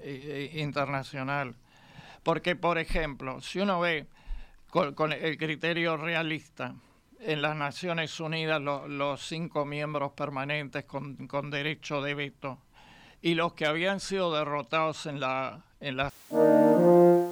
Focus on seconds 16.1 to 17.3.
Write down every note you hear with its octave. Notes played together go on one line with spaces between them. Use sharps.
D#3 A#3 D4 D#4
F3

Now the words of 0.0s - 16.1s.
eh, eh, internacional. Porque, por ejemplo, si uno ve con, el criterio realista. En las Naciones Unidas los cinco miembros permanentes con, derecho de veto y los que habían sido derrotados en la en la